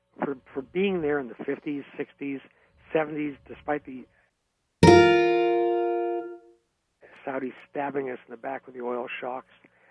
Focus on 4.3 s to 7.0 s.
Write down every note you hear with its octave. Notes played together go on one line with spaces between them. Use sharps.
F4 A#4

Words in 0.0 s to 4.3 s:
for, for being there in the 50s, 60s, 70s, despite the